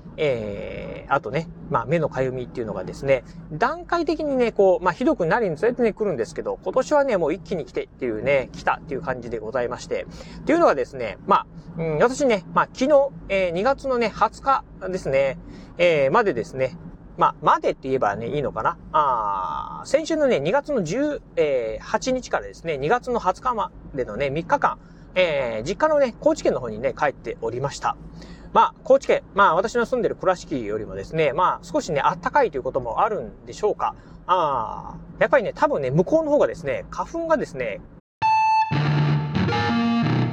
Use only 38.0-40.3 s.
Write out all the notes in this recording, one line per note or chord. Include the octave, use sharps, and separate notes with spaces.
A5
D#2 D3
F#2 A2
A#4 G#5
A#3
B2 D#3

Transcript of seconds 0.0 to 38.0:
えー、あとね、まあ目のかゆみっていうのがですね、段階的にね、こう、まあひどくなりにつれてね、来るんですけど、今年はね、もう一気に来てっていうね、来たっていう感じでございまして、っていうのはですね、まあ、うん、私ね、まあ昨日、えー、2月のね、20日ですね、えー、までですね、まあ、までって言えばね、いいのかな？あ先週のね、2月の18日からですね、2月の20日までのね、3日間、えー、実家のね、高知県の方にね、帰っておりました。まあ、高知県、まあ私の住んでる倉敷よりもですね、まあ少しね、暖かいということもあるんでしょうか。ああ、やっぱりね、多分ね、向こうの方がですね、花粉がですね、